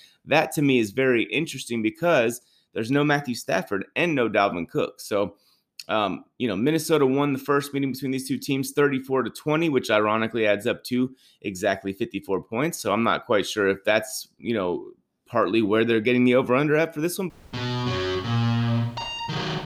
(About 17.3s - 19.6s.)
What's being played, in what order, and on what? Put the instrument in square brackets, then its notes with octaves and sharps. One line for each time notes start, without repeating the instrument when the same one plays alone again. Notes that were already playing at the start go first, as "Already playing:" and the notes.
[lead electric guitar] B2
F#2 F#3
A#2
A#5
D#3 F#3